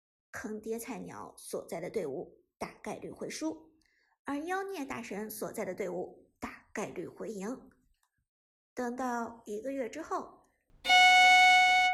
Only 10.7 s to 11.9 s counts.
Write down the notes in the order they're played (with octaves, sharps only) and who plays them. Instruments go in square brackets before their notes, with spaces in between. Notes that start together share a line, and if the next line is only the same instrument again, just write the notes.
[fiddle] F#5